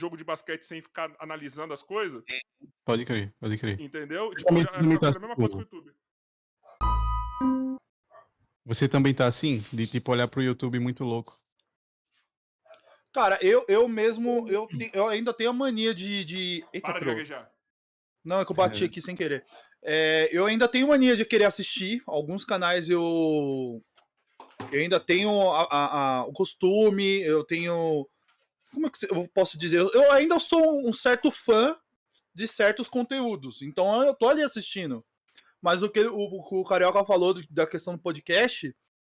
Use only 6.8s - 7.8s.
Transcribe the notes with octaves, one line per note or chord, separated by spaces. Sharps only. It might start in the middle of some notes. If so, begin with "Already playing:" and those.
A1 B5 D#6
C4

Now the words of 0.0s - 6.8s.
jogo de basquete sem ficar analisando as coisas, pode crer, pode crer. entendeu? Tipo, eu, limita a mesma coisa a- com o YouTube.